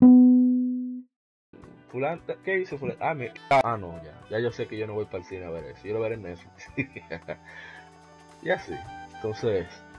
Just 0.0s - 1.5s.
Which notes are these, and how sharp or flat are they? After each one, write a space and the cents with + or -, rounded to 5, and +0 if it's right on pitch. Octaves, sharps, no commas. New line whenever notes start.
B3 +25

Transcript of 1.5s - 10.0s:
Fulano, ¿qué hizo fulano? Ah, me- ah, no, ya. Ya yo sé que yo no voy para el cine a ver eso. Yo lo veré en Netflix. y así. Entonces,